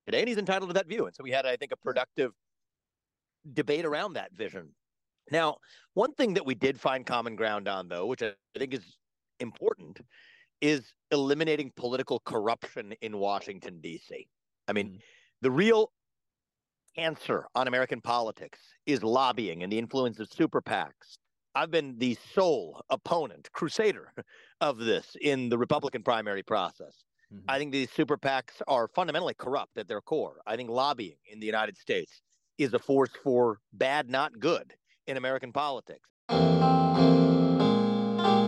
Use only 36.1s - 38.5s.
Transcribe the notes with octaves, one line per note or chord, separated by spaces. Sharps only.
F2 C3 E3 A#3
C4
F2 C3 E3 A#3
A#2 G#3
F4
A#2 G#3 G4